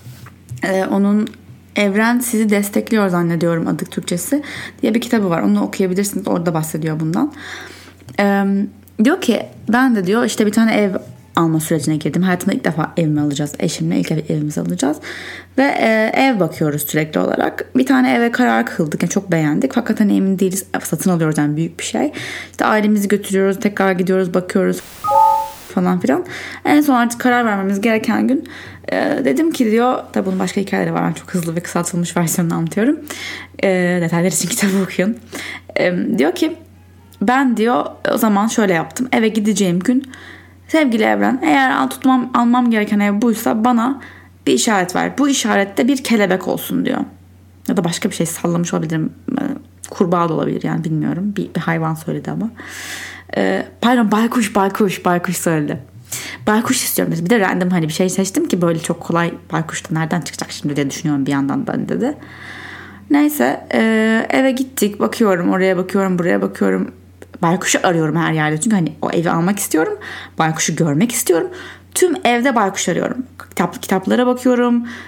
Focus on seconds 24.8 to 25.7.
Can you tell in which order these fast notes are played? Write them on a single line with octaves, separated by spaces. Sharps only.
D#6 G#5 C#5 A5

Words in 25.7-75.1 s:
falan filan. En son artık karar vermemiz gereken gün e, dedim ki diyor. Tabi bunun başka hikayeleri var. Ben çok hızlı ve kısaltılmış versiyonunu anlatıyorum. E, detaylar için kitabı okuyun. E, diyor ki ben diyor o zaman şöyle yaptım. Eve gideceğim gün sevgili evren eğer tutmam almam gereken ev buysa bana bir işaret ver. Bu işarette bir kelebek olsun diyor. Ya da başka bir şey sallamış olabilirim. Ee, kurbağa da olabilir yani bilmiyorum. Bir, bir hayvan söyledi ama. Ee, pardon baykuş baykuş baykuş söyledi. Baykuş istiyorum dedi. Bir de random hani bir şey seçtim ki böyle çok kolay baykuş da nereden çıkacak şimdi diye düşünüyorum bir yandan da dedi. Neyse e, eve gittik bakıyorum oraya bakıyorum buraya bakıyorum Baykuşu arıyorum her yerde. Çünkü hani o evi almak istiyorum. Baykuşu görmek istiyorum. Tüm evde baykuş arıyorum. Kitap, kitaplara bakıyorum.